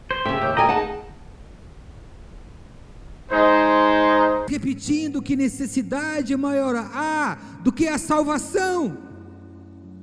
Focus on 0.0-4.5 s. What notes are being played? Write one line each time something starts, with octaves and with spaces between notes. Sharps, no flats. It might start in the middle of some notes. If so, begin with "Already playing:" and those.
C5
A2 C#3 G4 E5
D#2 G6
D2 D#5 G5 G#5 A#5
D#4 G#4 F#5 A5
G#3 D#4 C5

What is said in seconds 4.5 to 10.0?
repetindo que necessidade maior há do que a salvação.